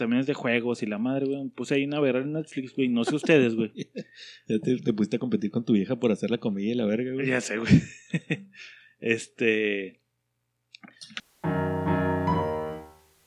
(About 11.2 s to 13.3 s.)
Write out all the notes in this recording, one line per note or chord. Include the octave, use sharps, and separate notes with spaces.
F#2 D#3
F#2 D#3
D#2 D#3 B5